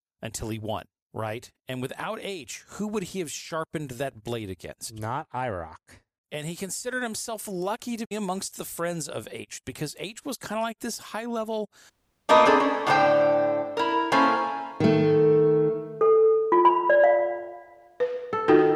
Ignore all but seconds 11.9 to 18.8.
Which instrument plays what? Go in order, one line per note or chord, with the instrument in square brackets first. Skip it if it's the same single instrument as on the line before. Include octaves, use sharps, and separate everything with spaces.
[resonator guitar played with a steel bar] A3 A#3 F4 A#4 B4 D#5
C4 D4 G#4 A4
C#4
A2 D3 A3 D4 C5 G5
E4 A#4
A#3 C#4 E4 A4 C5 G#5
[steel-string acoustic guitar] D#3 A3
[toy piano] A4
F4
B5
D5
F5
[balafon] B4
[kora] A4
[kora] D#3 [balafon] F4 F#4 A4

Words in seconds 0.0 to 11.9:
until he won, right? And without H, who would he have sharpened that blade against? Not IROC. And he considered himself lucky to be amongst the friends of H because H was kind of like this high level